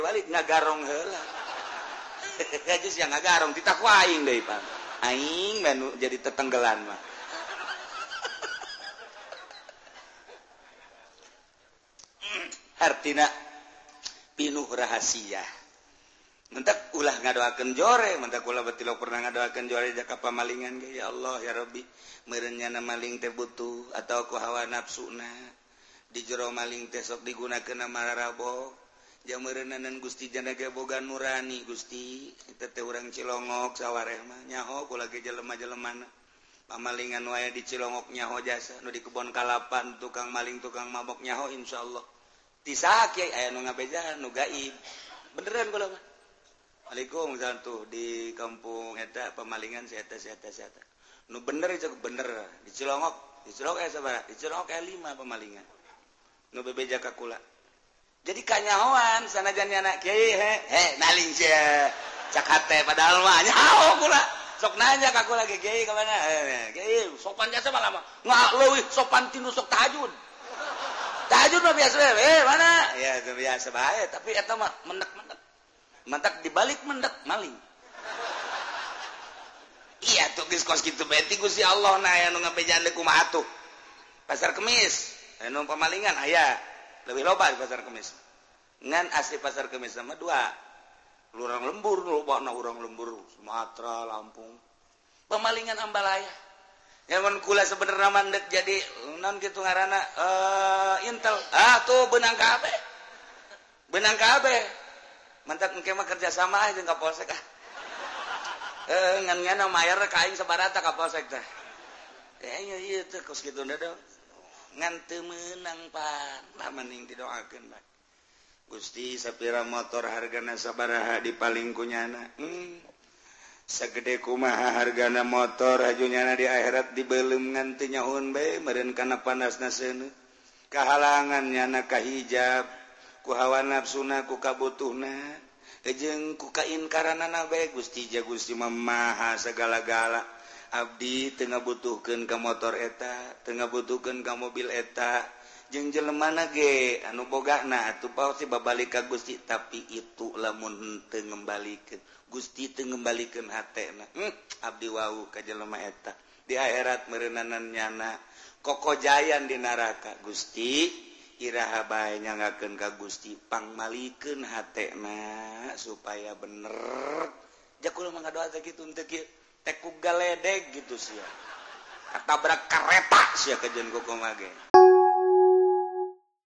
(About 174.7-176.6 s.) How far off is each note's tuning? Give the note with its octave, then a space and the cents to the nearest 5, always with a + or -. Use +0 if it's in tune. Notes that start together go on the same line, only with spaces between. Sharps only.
F#4 +0 G#5 -5